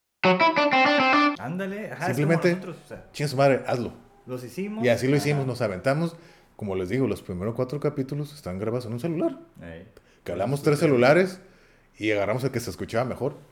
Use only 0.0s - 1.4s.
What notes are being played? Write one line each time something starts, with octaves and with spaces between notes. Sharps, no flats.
F#3
E4
D4
C4
D4
C4
D4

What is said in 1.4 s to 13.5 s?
Ándale, Simplemente, su madre, hazlo. Los hicimos. Y así lo hicimos, nos aventamos. Como les digo, los primeros cuatro capítulos están grabados en un celular. Que hablamos tres celulares y agarramos el que se escuchaba mejor.